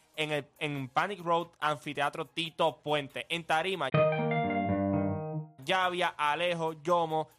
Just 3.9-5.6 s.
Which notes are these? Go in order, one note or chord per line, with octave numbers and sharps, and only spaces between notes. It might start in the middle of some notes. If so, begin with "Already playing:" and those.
D#3 D#5
G5
A#3
F5
G2
F5
G2
D#3